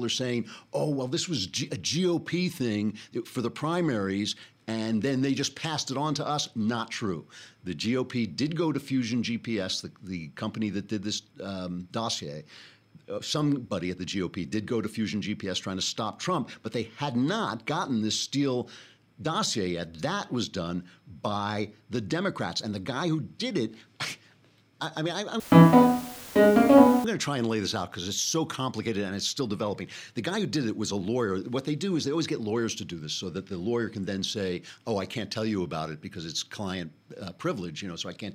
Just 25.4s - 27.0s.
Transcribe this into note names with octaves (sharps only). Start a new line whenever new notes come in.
E3
B3
G#3
A#3
C#4
B3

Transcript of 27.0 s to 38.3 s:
going to try and lay this out because it's so complicated and it's still developing. The guy who did it was a lawyer. What they do is they always get lawyers to do this so that the lawyer can then say, "Oh, I can't tell you about it because it's client uh, privilege, you know, so I can't